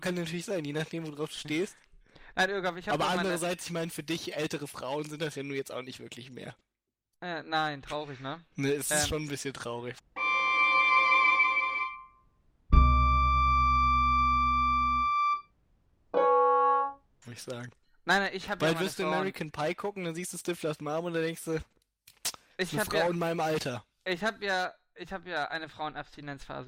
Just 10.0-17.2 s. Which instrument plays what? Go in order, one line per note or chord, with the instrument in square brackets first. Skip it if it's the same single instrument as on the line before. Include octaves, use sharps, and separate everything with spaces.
[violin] C6 D6
[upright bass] C2 B2 [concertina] D6
[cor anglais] C#4 [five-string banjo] B4 C#5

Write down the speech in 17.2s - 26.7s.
muss ich sagen. Nein, nein, ich habe Weil ja meine wirst du. American Pie gucken, dann siehst du Stiflers Mom und dann denkst du, Ich eine Frau ja, in meinem Alter. ich habe ja, ich habe ja eine Frauenabstinenzphase